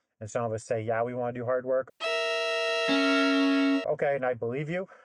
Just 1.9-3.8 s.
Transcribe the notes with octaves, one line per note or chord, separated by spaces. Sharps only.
A#4 E5
C#4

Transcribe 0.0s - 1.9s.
And some of us say, yeah, we want to do hard work.